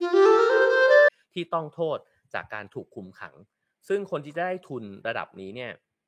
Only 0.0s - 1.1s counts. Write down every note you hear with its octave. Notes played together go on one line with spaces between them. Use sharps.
F4
G4
A4
A#4
C5
C5
D5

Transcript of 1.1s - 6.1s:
ที่ต้องโทษจากการถูกคุมขังซึ่งคนที่ได้ทุนระดับนี้เนี่ย